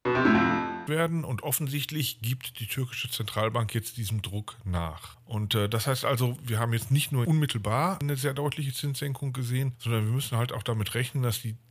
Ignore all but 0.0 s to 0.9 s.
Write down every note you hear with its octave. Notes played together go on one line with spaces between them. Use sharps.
B2
C3
A2
F2